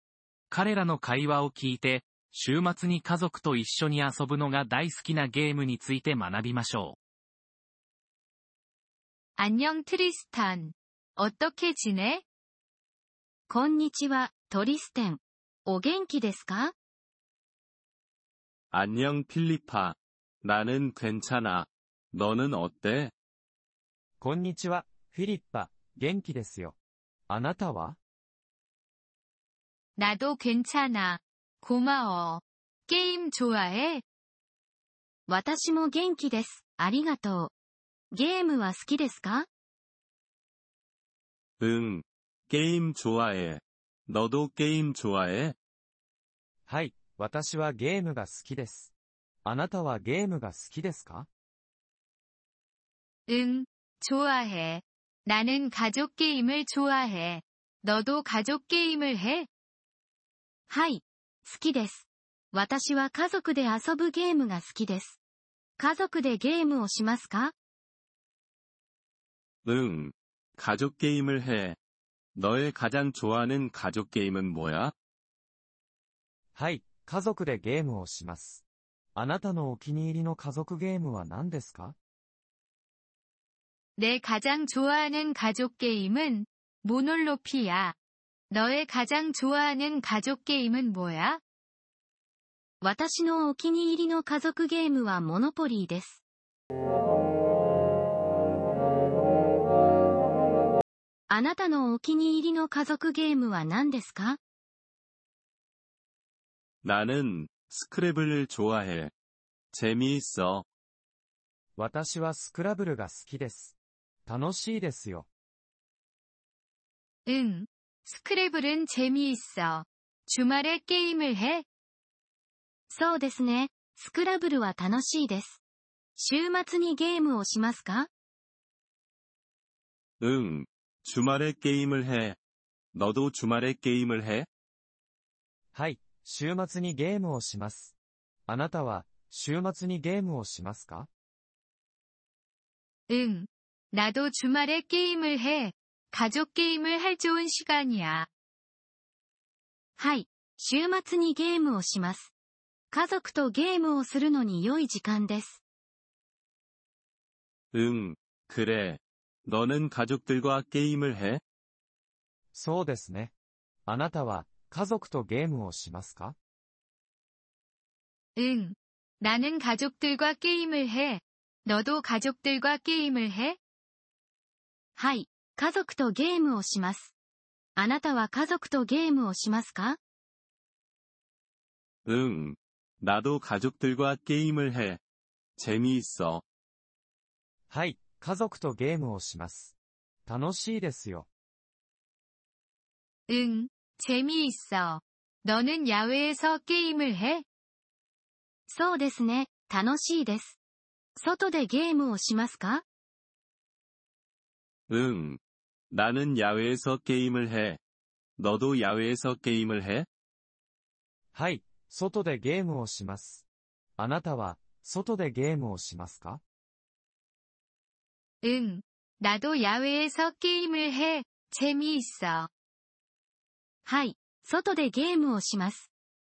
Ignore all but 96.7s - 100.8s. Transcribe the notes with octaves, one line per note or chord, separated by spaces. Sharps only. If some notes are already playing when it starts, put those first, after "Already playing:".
Already playing: F2 C3
F#3 A#3
F2 D#3 F3 G#3
F3 G#3
F#2 C#3
F#2 D#3
F#3
F2 C#3 F3 G#3
F#3 A#3
F#3
F2 D#3 F3 G#3
F#3
F3
F#3
G#3
F#2 D#3 F#3 A#3
F2 D#3 G#3 C4
A#3
G#3 C4
F#3 A#3
C#3 F#3 A#3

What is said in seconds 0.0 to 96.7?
彼らの会話を聞いて、週末に家族と一緒に遊ぶのが大好きなゲームについて学びましょ 안녕 트리스탄. 어떻게 지내? こんにちは、トリステン。お元気ですか 안녕 필리파. 나는 괜찮아. 너는 어때? こんにちは、フィリッパ、元気ですよ。あなたは 나도 괜찮아. 고마워. 게임 좋아해? 私も元気です。ありがとう。ゲームは好きですか 응. 게임 좋아해. 너도 게임 좋아해? はい、私はゲームが好きです。あなたはゲームが好きですか 응, 좋아해. 나는 가족 게임을 좋아해. 너도 가족 게임을 해? はい。好きです。私は家族で遊ぶゲームが好きです。家族でゲームをしますか 응. 가족 게임을 해. 너의 가장 좋아하는 가족 게임은 뭐야? はい、家族でゲームをします。あなたのお気に入りの家族ゲームは何ですか 내 가장 좋아하는 가족 게임은 모놀로피야. 너의 가장 좋아하는 가족 게임은 뭐야? 私のお気に入りの家族ゲームはモノポリーです。